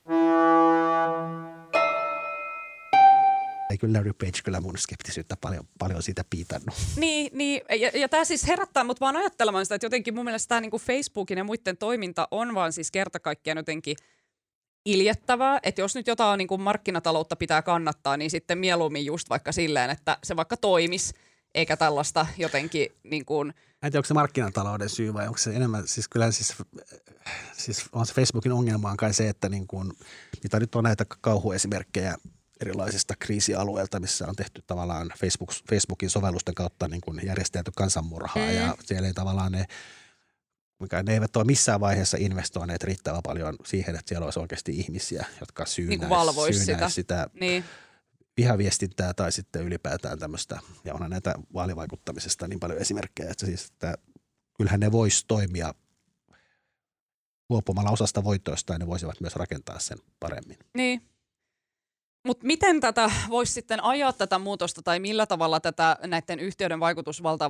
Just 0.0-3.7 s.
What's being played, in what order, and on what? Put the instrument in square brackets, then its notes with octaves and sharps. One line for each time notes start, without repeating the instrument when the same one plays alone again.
[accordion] E3
[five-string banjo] D5 E5 A#5 [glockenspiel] E6 C7 D#7
[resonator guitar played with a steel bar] G5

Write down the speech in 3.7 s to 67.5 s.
ei kyllä Larry Page kyllä mun skeptisyyttä paljon, paljon siitä piitannut. Niin, niin ja, ja tämä siis herättää mut vaan ajattelemaan sitä, että jotenkin mun mielestä tämä niinku Facebookin ja muiden toiminta on vaan siis kerta kaikkiaan jotenkin iljettävää, että jos nyt jotain niin kuin markkinataloutta pitää kannattaa, niin sitten mieluummin just vaikka silleen, että se vaikka toimisi, eikä tällaista jotenkin niin kuin– en tiedä, onko se markkinatalouden syy vai onko se enemmän, siis kyllä siis, siis on se Facebookin ongelma on kai se, että niin kuin, mitä nyt on näitä kauhuesimerkkejä erilaisista kriisialueilta, missä on tehty tavallaan Facebook, Facebookin sovellusten kautta niin kuin järjestelty kansanmurhaa mm. ja siellä ei tavallaan ne mikä ne eivät ole missään vaiheessa investoineet riittävän paljon siihen, että siellä olisi oikeasti ihmisiä, jotka syynäisivät niin sitä, sitä niin vihaviestintää tai sitten ylipäätään tämmöistä, ja onhan näitä vaalivaikuttamisesta niin paljon esimerkkejä, että siis, että kyllähän ne vois toimia luopumalla osasta voitoista ja ne voisivat myös rakentaa sen paremmin. Niin. Mutta miten tätä voisi sitten ajaa tätä muutosta tai millä tavalla tätä näiden yhteyden vaikutusvaltaa